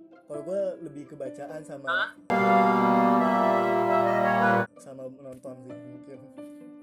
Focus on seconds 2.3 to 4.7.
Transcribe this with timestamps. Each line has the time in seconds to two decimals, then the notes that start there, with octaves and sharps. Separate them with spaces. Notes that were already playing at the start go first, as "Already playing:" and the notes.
Already playing: B2 G3 A#3 F5
3.20 A#2 G3 A#3 E5
3.89 E5
4.06 D#5
4.23 C#5
4.41 B4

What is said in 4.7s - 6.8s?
sama menonton sih mungkin.